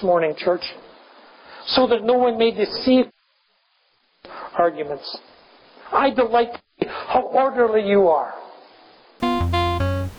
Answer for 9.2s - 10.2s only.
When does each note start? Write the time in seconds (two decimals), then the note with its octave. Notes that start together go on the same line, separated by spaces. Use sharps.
9.23 B3 F4
9.40 F2
9.53 F4
9.80 F#2 C#4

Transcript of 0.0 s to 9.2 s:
morning, church, so that no one may deceive arguments. I delight to see how orderly you are